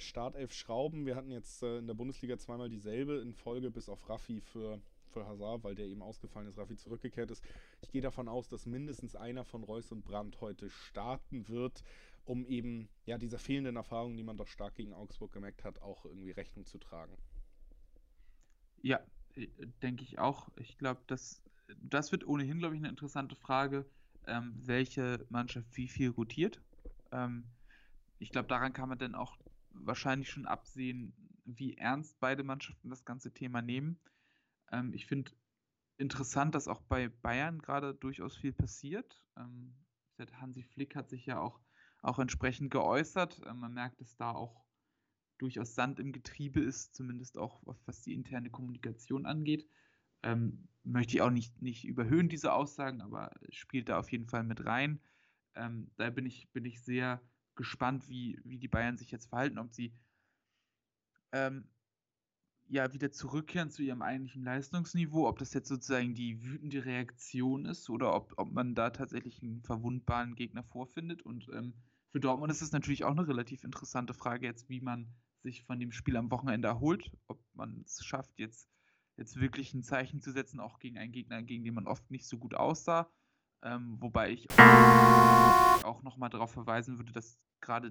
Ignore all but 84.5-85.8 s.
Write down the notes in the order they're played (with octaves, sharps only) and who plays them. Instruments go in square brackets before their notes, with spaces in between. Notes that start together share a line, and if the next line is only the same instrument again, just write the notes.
[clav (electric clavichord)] B2 A3 A#3 [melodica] F4 F#4